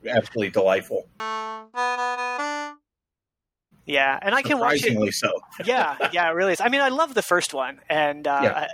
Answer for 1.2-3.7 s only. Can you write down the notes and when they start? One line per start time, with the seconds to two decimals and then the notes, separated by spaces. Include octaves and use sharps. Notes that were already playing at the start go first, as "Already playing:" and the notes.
Already playing: A3
1.76 B3
1.97 B3
2.17 B3
2.38 D4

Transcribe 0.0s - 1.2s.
absolutely delightful.